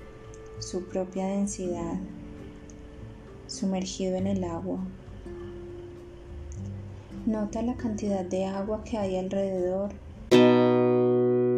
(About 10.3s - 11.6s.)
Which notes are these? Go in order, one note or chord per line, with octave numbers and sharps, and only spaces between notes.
B2 D#4 A5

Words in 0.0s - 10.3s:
su propia densidad sumergido en el agua. Nota la cantidad de agua que hay alrededor